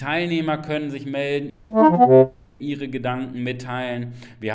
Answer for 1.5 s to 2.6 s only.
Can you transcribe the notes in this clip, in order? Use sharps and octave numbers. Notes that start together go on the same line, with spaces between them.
A3
D#4
F3
B3
C3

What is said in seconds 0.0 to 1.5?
Teilnehmer können sich melden,